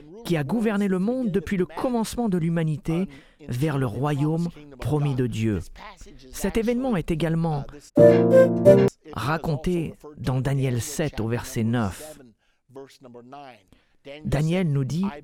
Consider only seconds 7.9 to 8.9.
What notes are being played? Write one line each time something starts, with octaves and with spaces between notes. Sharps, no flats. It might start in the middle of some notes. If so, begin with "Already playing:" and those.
A#2 F3 A#3 E4 D5
C5
C3 G3 A#3 D5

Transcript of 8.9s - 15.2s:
raconté dans Daniel 7 au verset 9. Daniel nous dit,